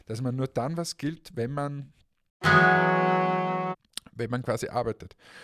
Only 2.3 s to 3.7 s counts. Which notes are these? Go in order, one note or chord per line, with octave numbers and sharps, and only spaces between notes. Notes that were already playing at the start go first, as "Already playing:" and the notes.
E3 F#3 G#3 B3